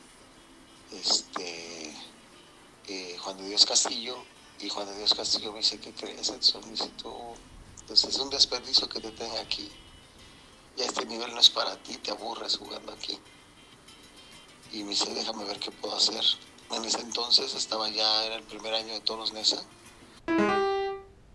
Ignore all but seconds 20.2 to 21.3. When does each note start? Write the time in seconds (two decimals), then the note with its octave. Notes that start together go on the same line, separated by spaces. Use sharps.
20.28 E4
20.38 G#3
20.49 G4